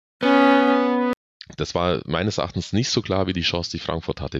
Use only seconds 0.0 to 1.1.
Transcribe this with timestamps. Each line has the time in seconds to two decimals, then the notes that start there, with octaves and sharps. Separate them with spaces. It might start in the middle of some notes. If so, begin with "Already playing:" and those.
0.23 B3 C#4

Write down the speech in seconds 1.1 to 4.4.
Das war meines Erachtens nicht so klar wie die Chance, die Frankfurt hatte.